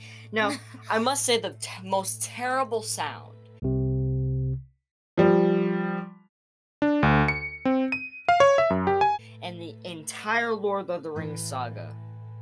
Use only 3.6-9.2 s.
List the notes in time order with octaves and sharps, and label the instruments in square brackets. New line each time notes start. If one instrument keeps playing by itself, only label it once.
[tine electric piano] C2 C3
[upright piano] F3 G3
[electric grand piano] D4
D2
C#7
C4
D#7
F5
C#5
E5
F#2
G4
G#5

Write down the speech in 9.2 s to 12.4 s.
in the entire Lord of the Rings saga